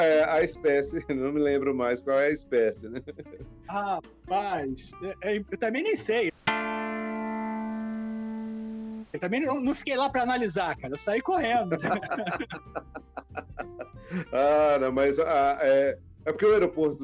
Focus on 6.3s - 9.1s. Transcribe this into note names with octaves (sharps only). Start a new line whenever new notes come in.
A3 D4 F4